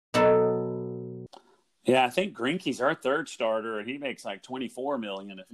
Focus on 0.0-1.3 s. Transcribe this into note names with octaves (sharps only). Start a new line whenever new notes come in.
B2 F#3 B3 A4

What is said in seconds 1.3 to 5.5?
Yeah, I think Greinke's our third starter, and he makes like twenty four million, if